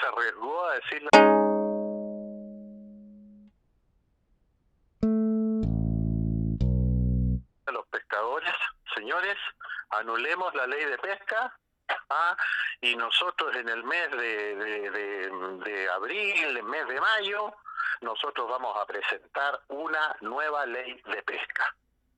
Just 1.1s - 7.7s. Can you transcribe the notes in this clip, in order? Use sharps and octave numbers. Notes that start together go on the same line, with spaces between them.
G#3 C#4 D#4
A3
A1
B1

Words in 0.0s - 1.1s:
se arriesgó a decirle